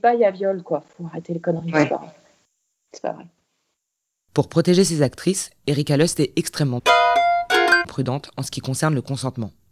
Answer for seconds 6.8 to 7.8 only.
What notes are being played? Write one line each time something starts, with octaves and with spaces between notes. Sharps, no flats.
B4 D#5 F5
F5
F4 G#4 A#4 F#5
F4 G6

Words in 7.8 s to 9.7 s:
prudente en ce qui concerne le consentement,